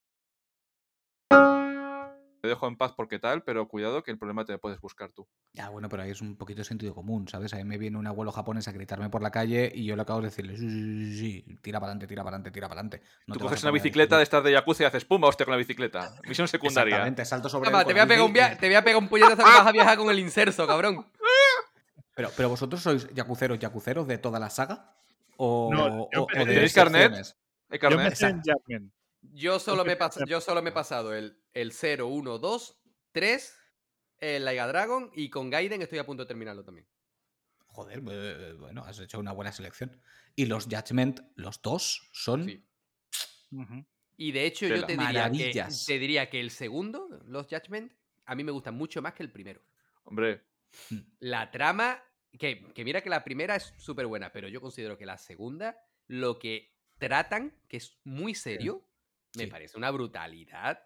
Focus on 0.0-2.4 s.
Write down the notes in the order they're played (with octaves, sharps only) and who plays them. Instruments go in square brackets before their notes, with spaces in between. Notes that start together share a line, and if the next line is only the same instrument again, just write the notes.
[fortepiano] C#4 D#6 F6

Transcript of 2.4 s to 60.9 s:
dejo en paz porque tal, pero cuidado que el problema te lo puedes buscar tú. Ya, bueno, pero ahí es un poquito de sentido común, ¿sabes? A mí me viene un abuelo japonés a gritarme por la calle y yo lo acabo de decirle, sí, sí, sí, sí, tira para adelante, tira para adelante, tira para adelante. No tú coges a una bicicleta de discutir". estas de Yakuza y haces pum, hostia con la bicicleta. Misión secundaria. Exactamente, salto sobre Toma, te voy, a pegar un y- te voy a pegar un puñetazo que vas a viajar con el inserso, cabrón. Pero, pero vosotros sois yacuceros, yacuceros de toda la saga? ¿O, No, o- o empecé- de ¿Tenéis carnet? ¿Eh, Yo solo, me yo solo me he pasado el, el 0, 1, 2, 3, el Laiga Dragon y con Gaiden estoy a punto de terminarlo también. joder, bueno, has hecho una buena selección. Y los Judgment, los dos, son Sí. Y de hecho, yo te diría, que, te diría que el segundo, los Judgment, a mí me gusta mucho más que el primero. Hombre, La trama, que, que mira que la primera es súper buena, pero yo considero que la segunda, lo que tratan, que es muy serio, me Sí. parece una brutalidad.